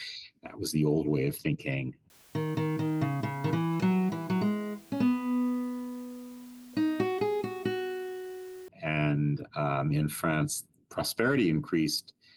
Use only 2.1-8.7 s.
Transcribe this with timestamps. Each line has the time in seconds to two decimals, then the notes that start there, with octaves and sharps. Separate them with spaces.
2.35 D#3
2.57 D#3
2.79 D#3
3.01 C#3
3.23 C#3
3.44 D#3
3.53 E3
3.82 F#3
4.12 E3
4.30 F#3
4.41 G#3
4.92 C#4
5.00 B3
6.77 D#4
7.00 F#4
7.21 G#4
7.44 F#4
7.65 F#4